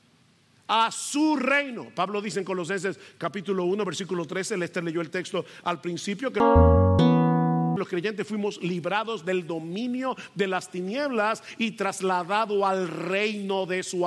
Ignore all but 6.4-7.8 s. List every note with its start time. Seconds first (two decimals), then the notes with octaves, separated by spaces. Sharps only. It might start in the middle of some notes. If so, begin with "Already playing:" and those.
Already playing: A#3 C#4
6.56 E2
6.77 F#2
6.99 E3 B3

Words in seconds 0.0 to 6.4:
a su reino. Pablo dice en Colosenses capítulo 1, versículo 13, Lester leyó el texto al principio, que